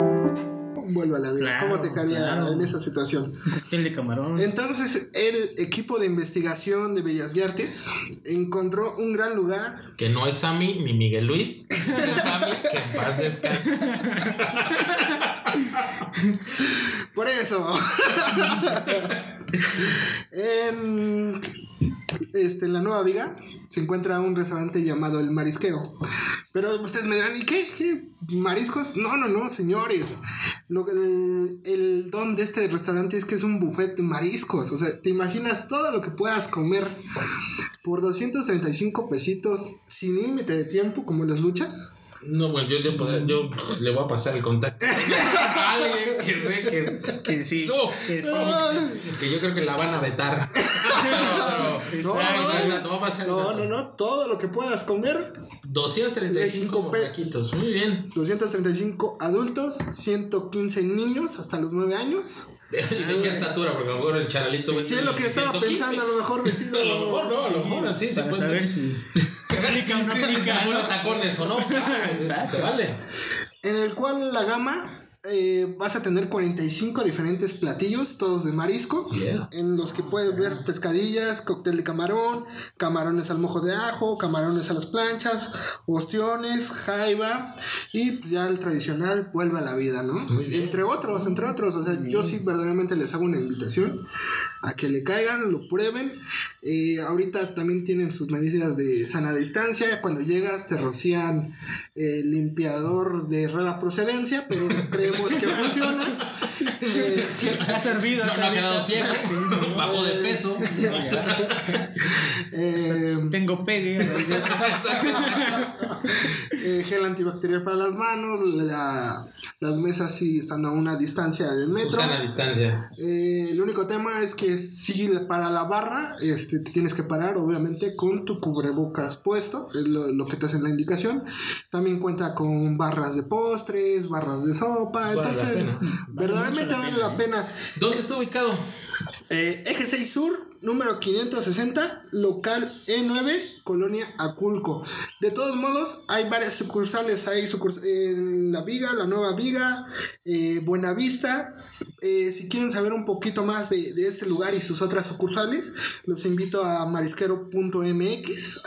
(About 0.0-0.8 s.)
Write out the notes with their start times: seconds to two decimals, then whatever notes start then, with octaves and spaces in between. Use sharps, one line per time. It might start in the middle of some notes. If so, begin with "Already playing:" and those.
Already playing: E3 F3 G3 E4 F4 G4
0.24 D4